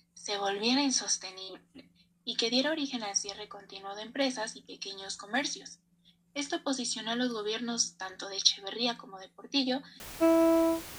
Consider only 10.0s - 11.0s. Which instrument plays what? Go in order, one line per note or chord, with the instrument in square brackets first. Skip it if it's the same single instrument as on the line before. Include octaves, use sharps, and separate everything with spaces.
[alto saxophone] E4